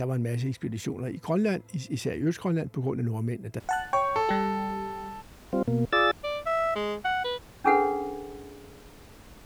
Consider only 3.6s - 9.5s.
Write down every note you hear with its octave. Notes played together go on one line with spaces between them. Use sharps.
F#5 A5 F#6
C#5 G5 C#6
A4
G3 G4
G3 C4 F4
B2 A#3
F4 G#4 D5 E6 A6
D5
E5
G#3
F#5
B4
C#4 D4 G#4 A4 B4 F#5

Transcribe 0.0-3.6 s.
der var en masse ekspeditioner i Grønland, især i Østgrønland, på grund af nordmændene, der